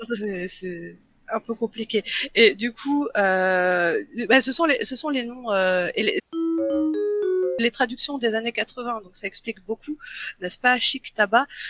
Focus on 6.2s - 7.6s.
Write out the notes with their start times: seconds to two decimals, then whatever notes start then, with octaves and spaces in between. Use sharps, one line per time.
6.33 E4
6.58 C#5
6.70 D#4
6.94 G#4
7.22 F#4
7.43 C5